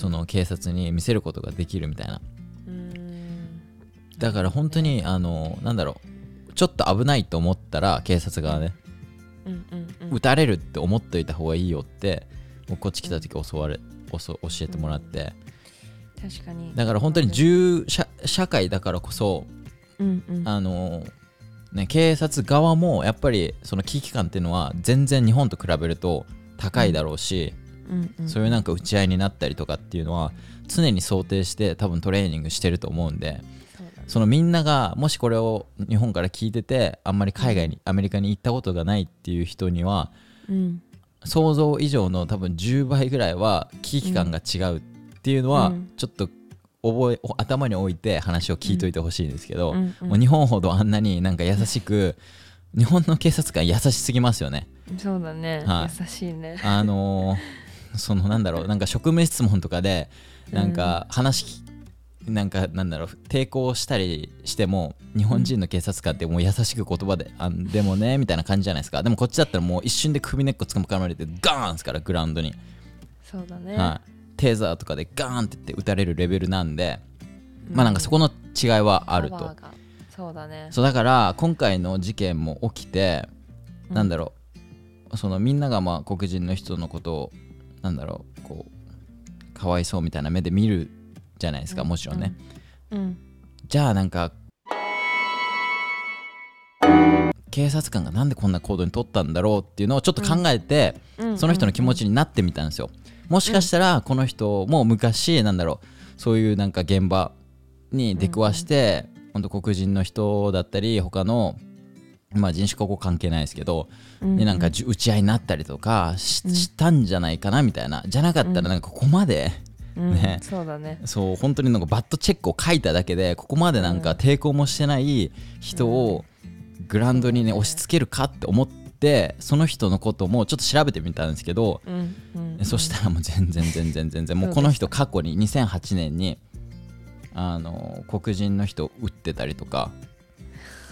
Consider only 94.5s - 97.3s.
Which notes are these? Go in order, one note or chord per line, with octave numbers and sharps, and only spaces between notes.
G#3 B5 C#6 E6
E2 G3 D4 D#4 F#4 G#4 B4 F#5